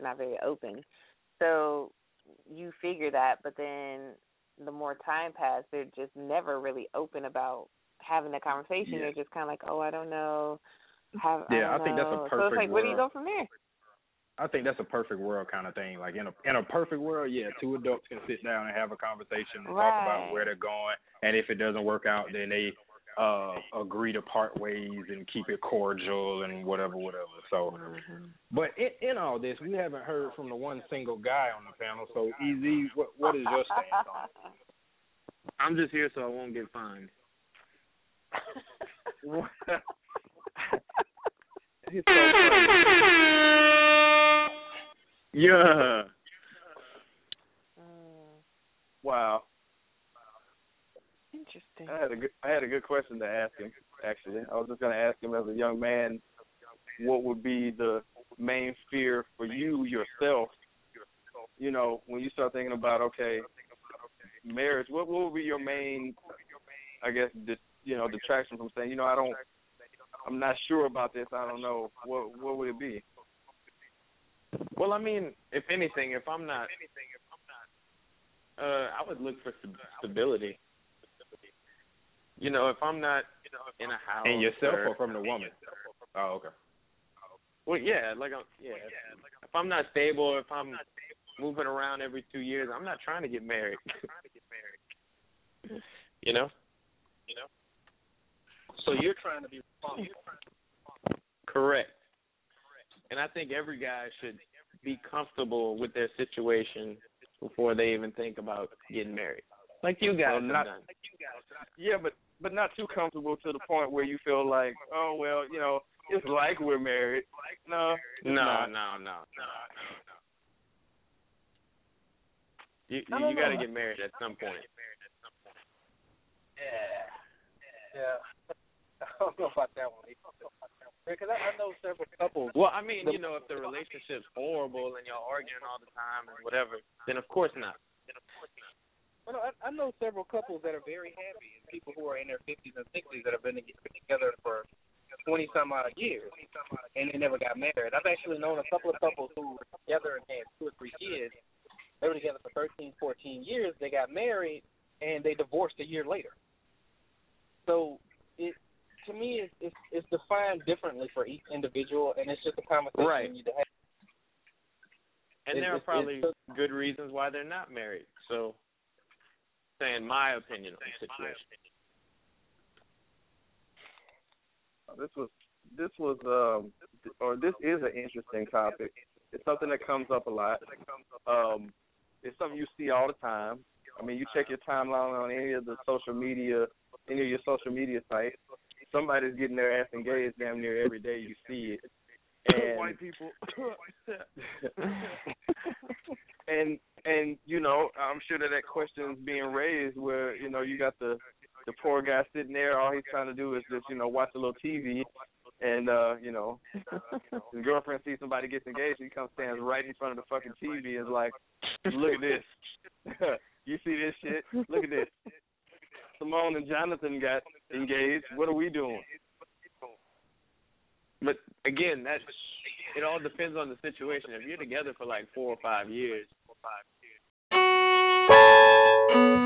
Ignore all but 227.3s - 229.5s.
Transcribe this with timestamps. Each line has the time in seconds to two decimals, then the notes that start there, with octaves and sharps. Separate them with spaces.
227.52 F#4
228.29 A4 C#5 G#5 A5 B5
229.08 B3